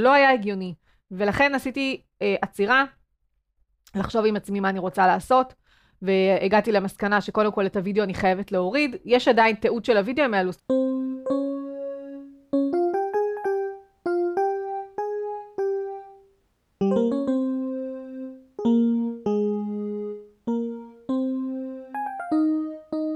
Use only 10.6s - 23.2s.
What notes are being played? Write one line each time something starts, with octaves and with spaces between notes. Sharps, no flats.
C4 C5
C5
C#4 C#5
C#4 C#5
F4 F5
G4 G5
G#4 G#5
G#5
G4 G5
F4 F5
G4 G5
G#4 G#5
G4 G5
G3 G4
C5
A#3 A#4
C#4 C#5
C4 C5
G#4
A#3 A#4
G#3 G#4
A#3 A#4
C4 C5
G#5
G5
F5
D#4 D#5
D#4 D#5